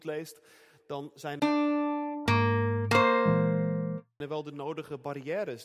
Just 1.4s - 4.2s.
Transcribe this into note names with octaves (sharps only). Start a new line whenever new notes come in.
D4
G#2 A#3
A#3 C5
A#2 E3 G#3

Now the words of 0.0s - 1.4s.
leest, dan zijn